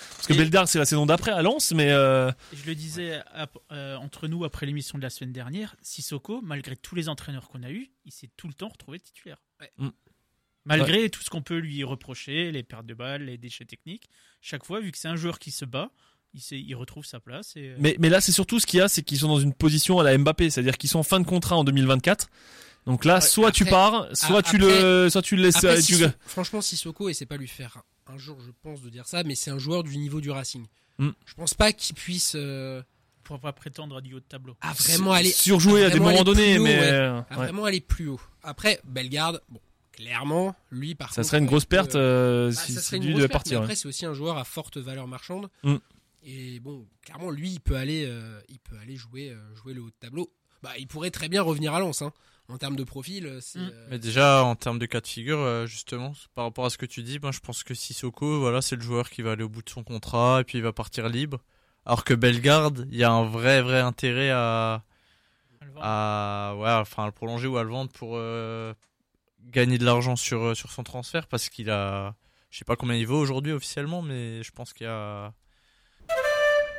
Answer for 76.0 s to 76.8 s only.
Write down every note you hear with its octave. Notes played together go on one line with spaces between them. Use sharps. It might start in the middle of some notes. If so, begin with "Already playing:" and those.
E5
C5
D5